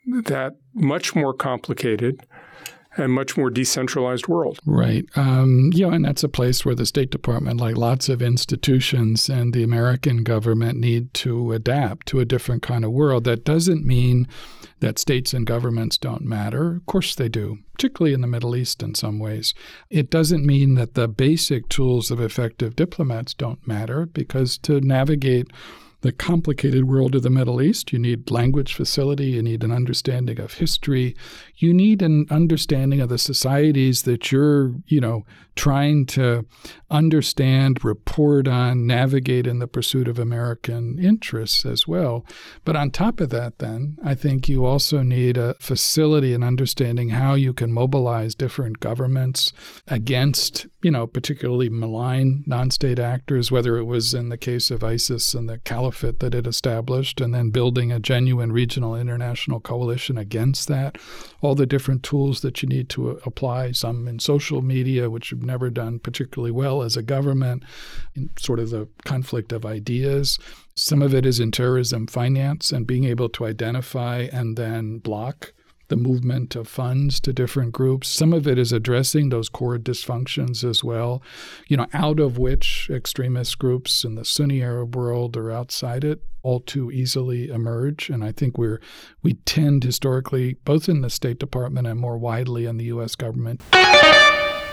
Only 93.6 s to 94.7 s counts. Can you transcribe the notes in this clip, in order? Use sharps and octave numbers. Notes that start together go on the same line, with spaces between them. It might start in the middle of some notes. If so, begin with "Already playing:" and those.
F#4
G#5
D5
D#4
D5